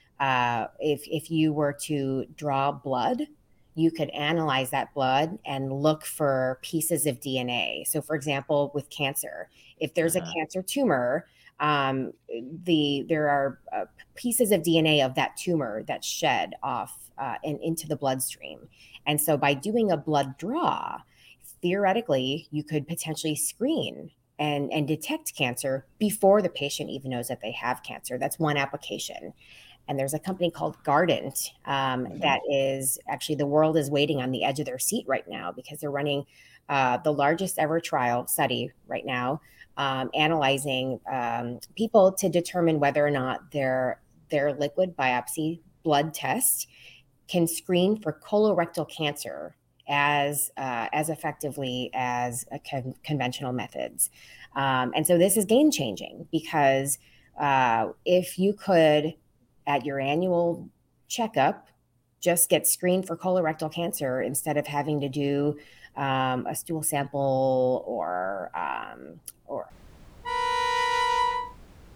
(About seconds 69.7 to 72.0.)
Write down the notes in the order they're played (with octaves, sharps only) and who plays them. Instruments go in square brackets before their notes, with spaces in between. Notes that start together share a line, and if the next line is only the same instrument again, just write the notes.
[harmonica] A#4 B4 B5